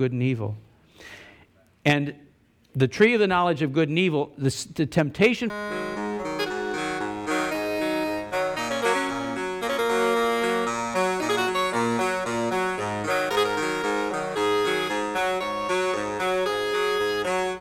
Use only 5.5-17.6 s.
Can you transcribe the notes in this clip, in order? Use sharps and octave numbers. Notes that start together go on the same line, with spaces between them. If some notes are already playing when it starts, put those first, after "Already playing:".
Already playing: G#3
D#3 F#3
G#2
D#3 F#3
G#4
G#2 F#4
D#3 F#3
G#2
D#3 F#3
G#2 D#4
D#3 F#3
G#2
D#3 F#3
A#2 D#4
C#4
F#3 A#3
C#4
A#2
F#3
A#2 A#3
C#4
A#3
F#3
A#2
F#3
A#2
F#3
A#2 D#4
G#4
F#4
F#3
C#5
A#2
F#3
A#2
F#3
G#2
D#3 F#3
G#2 A#4
G#4
A#4
D#3 F#3
G#2
D#3 F#3
G#2 G#4
D#3 F#3
G#2
F#3
G#2 C#5
F#3
G#2
F#3
G#2 G#4
F#3
G#2
F#3